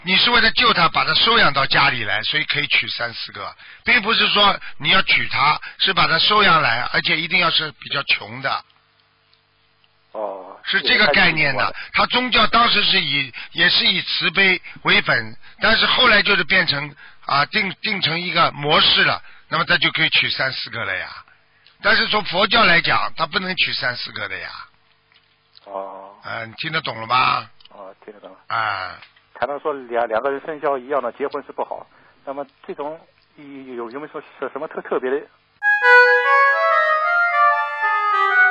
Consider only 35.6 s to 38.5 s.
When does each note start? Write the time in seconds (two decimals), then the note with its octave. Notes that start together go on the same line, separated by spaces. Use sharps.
35.64 G#5
35.83 B4
36.07 G#5
36.25 C#5
36.54 E5
36.71 D#5
37.04 F5
37.33 D5
37.51 A5
37.83 G#4
38.13 G4
38.31 F#5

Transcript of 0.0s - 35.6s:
你是为了救她，把她收养到家里来，所以可以娶三四个，并不是说你要娶她，是把她收养来，而且一定要是比较穷的。哦，是这个概念的。他宗教当时是以也是以慈悲为本，但是后来就是变成啊定定成一个模式了，那么他就可以娶三四个了呀。但是从佛教来讲，他不能娶三四个的呀。哦啊，你听得懂了吧？哦，听得懂了。啊，台长说两两个人生肖一样的结婚是不好，那么这种有有有没有说是什么特特别的